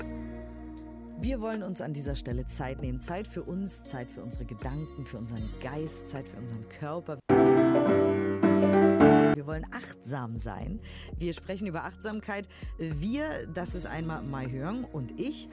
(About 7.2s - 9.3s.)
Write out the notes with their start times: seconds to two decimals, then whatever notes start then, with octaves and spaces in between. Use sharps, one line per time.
7.29 D2 C3 E3 G4
7.37 E4
7.46 G4
7.57 E4
7.75 D4
7.86 G2 G3 E4
8.43 G2 G3 E4
8.62 D4
8.73 G4
8.82 E4
9.00 D2 D3 A3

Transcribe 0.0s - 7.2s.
Wir wollen uns an dieser Stelle Zeit nehmen. Zeit für uns, Zeit für unsere Gedanken, für unseren Geist, Zeit für unseren Körper.